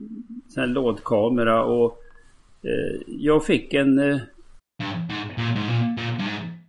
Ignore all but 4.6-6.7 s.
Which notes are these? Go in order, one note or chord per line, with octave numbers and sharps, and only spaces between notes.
G2
G#2
A#2
G#2
A#2
A#2
G2
G#2